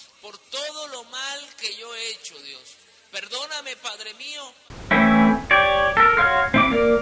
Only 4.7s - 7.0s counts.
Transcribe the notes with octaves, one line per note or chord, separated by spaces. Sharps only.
E3 A3 C4 C#4 E4
G4 C#5 D5
A4 A#4
F#4 C#5 F5 C6 F6
C4 E4 D6
A#3 A#4 D5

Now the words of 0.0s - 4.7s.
por todo lo mal que yo he hecho, Dios. Perdóname, Padre mío,